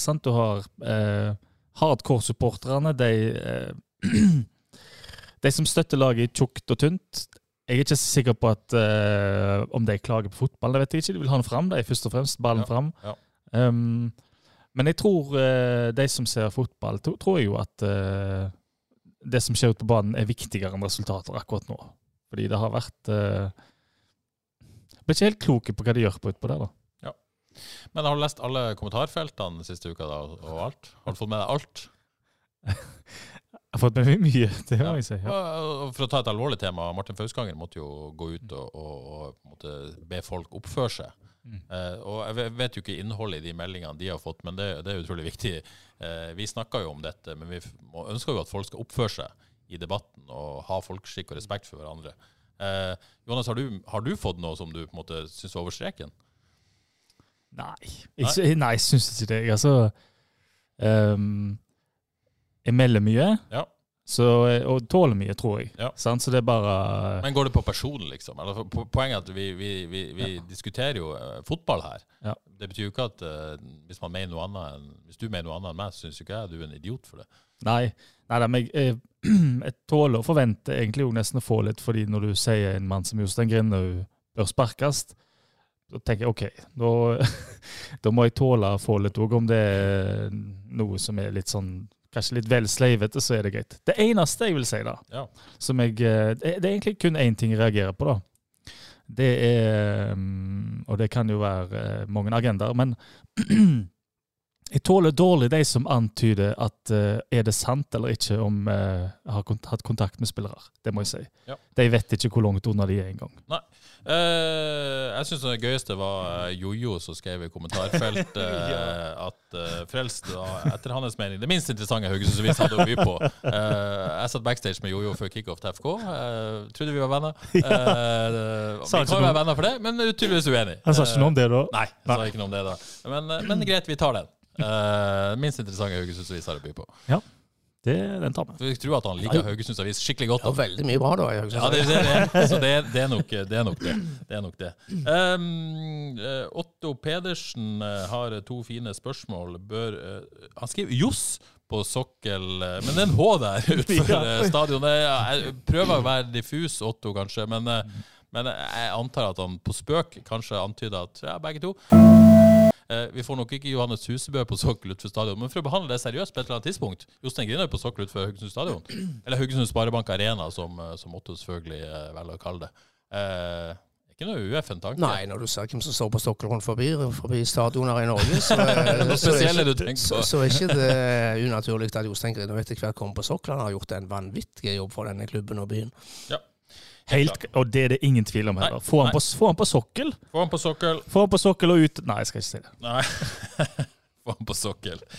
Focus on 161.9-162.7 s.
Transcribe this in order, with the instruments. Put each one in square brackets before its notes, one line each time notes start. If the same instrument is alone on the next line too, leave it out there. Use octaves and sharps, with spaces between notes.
[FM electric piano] G2 E3 A3 E5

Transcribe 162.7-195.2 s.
eh, Vi får nok ikke Johannes Husebø på sokkel utenfor stadion, men for å behandle det seriøst på et eller annet tidspunkt Jostein Grinhaug på sokkel utenfor Haugesund stadion. Eller Haugesund Sparebank Arena, som, eh, som Otto selvfølgelig eh, velger å kalle det. Eh, ikke noe ueffen tanke. Nei, når du ser hvem som står på Stockholm rundt forbi, forbi stadioner i Norge, så, Noe så, er ikke, så, så er ikke det unaturlig at Jostein Grinhaug etter hvert kommer på sokkel. Han har gjort en vanvittig jobb for denne klubben og byen. Ja. Helt, og det er det ingen tvil om heller. Få han, på, få han på sokkel. Få han på sokkel. Få han på sokkel og ut Nei, jeg skal ikke si det. Nei, få han på sokkel.